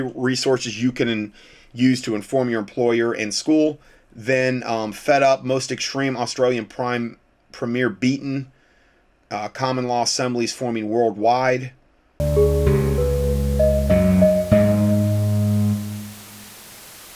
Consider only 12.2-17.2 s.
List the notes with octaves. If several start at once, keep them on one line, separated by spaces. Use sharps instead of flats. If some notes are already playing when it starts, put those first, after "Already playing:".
Already playing: D2 D3 D5
G#4
C#2 C#3 G4
B4
B4
D#5
F#2 F#3 D#5
D#5
G#2 G#3 D#5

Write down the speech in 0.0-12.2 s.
resources you can use to inform your employer and school. Then um, fed up, most extreme Australian prime premier beaten. Uh, common law assemblies forming worldwide.